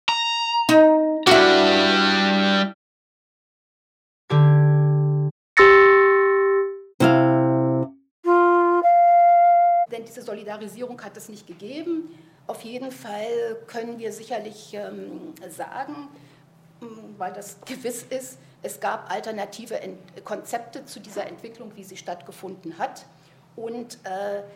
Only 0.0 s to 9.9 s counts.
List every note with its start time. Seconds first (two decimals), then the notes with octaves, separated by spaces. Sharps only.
0.09 A#5
0.69 D#4
1.27 G3 D4 E4 F#4
4.30 D3 G4 G#6
5.57 G4 C6 E6 A6 A#6 C#7
7.00 C3 E4 F5
8.25 F4
8.83 F5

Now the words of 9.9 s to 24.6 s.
denn diese Solidarisierung hat es nicht gegeben. Auf jeden Fall können wir sicherlich ähm, sagen, weil das gewiss ist, es gab alternative Konzepte zu dieser Entwicklung, wie sie stattgefunden hat. Und äh,